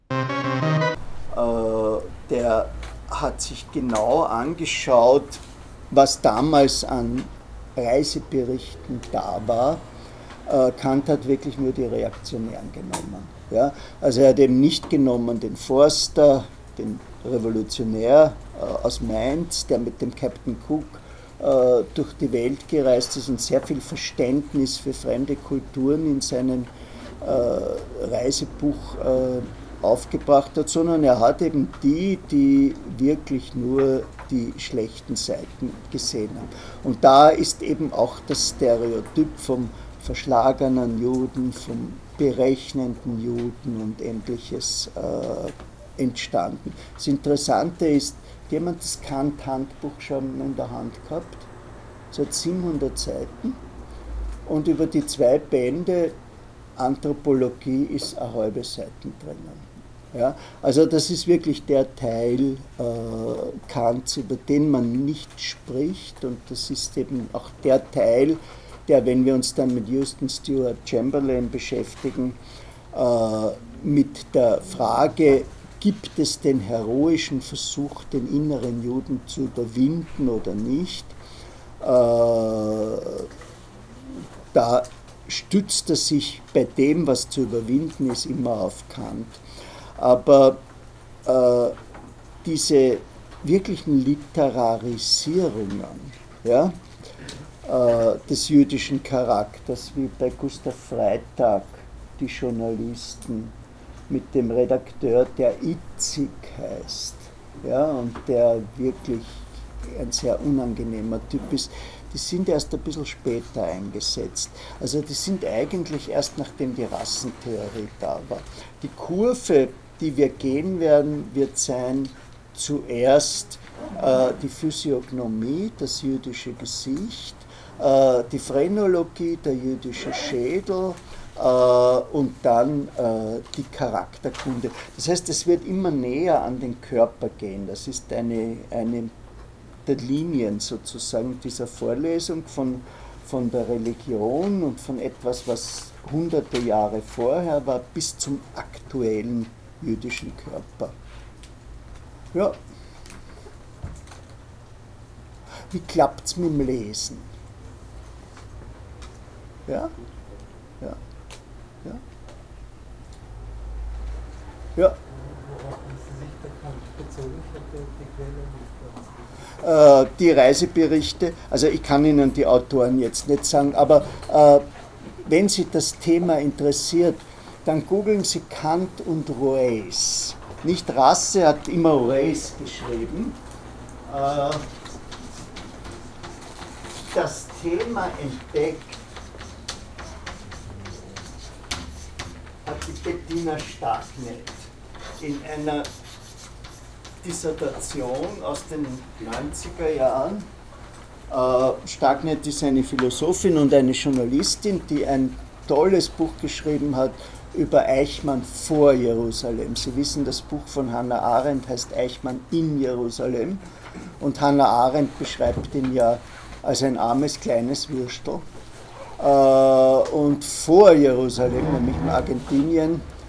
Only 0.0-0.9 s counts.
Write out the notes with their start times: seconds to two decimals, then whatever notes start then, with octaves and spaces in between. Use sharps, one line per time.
0.10 C3
0.29 C#4
0.44 C3
0.62 D#3
0.81 B4